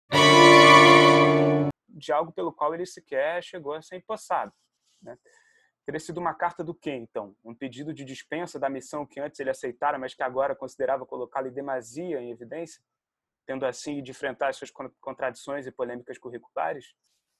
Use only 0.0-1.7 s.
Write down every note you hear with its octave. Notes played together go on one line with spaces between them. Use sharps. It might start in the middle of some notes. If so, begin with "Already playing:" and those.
F#2 D3 F4 D5 B5 C#6 D6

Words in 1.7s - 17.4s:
de algo pelo qual ele sequer chegou a ser empossado. Né? Teria sido uma carta do quê, então? Um pedido de dispensa da missão que antes ele aceitara, mas que agora considerava colocá-lo em demasia em evidência, tendo assim de enfrentar as suas contradições e polêmicas curriculares?